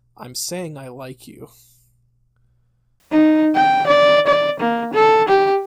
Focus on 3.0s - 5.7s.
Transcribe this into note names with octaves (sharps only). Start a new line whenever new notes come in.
D#4
G5
D5
D5
A#3
A4
G4